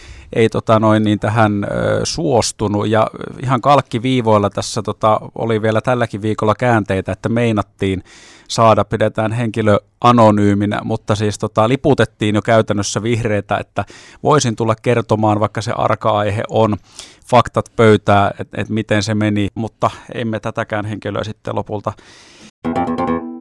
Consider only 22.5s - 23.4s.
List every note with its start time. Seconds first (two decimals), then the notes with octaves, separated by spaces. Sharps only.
22.65 E2
22.76 F2
22.87 E2
22.98 F2
23.07 E2